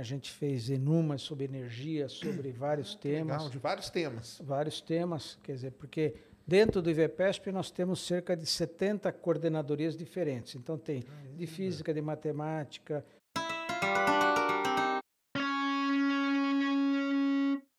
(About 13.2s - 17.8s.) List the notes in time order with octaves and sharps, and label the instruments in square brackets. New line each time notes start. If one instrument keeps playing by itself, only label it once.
[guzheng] E4
E5
F4
G3
B4
D4
F#4
A#4
G3
C4
D#4
[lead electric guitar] C#4 C#5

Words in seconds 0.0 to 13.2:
a gente fez enumas sobre energia, sobre vários temas. Legal, de vários temas. Vários temas, quer dizer, porque dentro do IVPESP nós temos cerca de 70 coordenadorias diferentes. Então tem de física, de matemática,